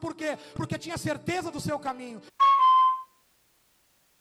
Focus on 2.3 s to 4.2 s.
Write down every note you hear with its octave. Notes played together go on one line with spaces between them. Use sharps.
C#6
C6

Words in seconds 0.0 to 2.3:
Por quê? Porque tinha certeza do seu caminho.